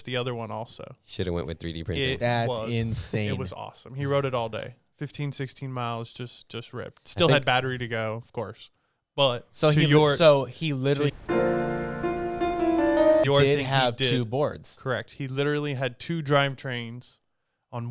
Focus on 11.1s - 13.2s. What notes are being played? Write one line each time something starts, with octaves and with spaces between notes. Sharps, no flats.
D3 F3 A#3 F4
F4
F4
E4
D4
D#4